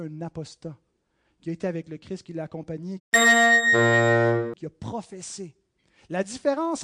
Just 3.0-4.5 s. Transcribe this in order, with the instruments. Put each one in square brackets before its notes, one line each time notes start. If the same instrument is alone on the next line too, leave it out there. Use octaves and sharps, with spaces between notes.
[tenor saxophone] A#3 [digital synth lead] A#6
[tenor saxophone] A#2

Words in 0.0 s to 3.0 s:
un apostat qui a été avec le Christ, qui l'a accompagné,